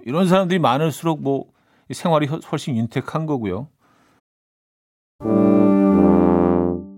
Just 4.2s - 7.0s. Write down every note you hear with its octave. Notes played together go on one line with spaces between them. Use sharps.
A2 G3 D4
F2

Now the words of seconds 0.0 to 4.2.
이런 사람들이 많을수록 뭐, 생활이 훨씬 윤택한 거고요.